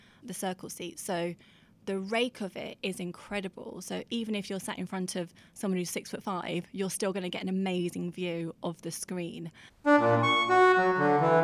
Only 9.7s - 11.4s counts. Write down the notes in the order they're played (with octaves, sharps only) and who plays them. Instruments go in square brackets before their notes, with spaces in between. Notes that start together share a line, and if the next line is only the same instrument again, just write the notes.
[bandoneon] D4
A#2
C#6
F#4
F#3
D3
E3